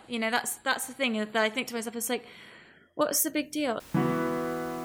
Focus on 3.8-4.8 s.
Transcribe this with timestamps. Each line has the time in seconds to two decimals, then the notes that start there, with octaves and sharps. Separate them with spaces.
3.94 E3 B3 F#4